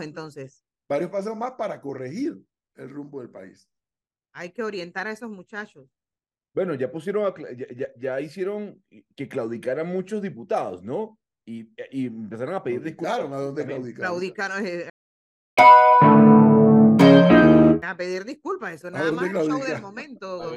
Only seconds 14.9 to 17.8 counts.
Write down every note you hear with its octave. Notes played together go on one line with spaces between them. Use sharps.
B4 D#5 F#5
A2 D3 D#3 A3
C#3 F3 A#4 C5 C#5 D#5 G6
A#1 E4 G#4 D#5
D#2